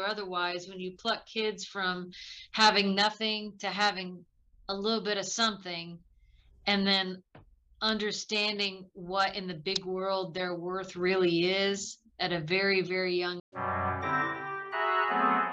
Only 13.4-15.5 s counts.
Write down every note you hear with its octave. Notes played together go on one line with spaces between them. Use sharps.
F#2 B2 F#3 G3
D3 C4 E4 G4 D6 A#6
G4
F#4 G#4 E5 A#5 B5 F#6
F#3 A3 B3 C4 G#4 A4